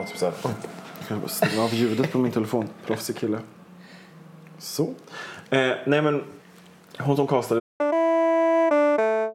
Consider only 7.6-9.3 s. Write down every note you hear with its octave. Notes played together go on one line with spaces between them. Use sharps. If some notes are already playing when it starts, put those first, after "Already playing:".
D4
E4
D4
A3